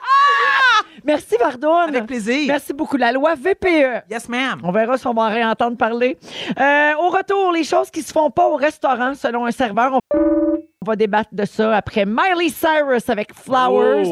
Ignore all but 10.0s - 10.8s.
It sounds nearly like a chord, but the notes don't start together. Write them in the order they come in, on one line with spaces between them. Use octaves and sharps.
D5 D#4 E4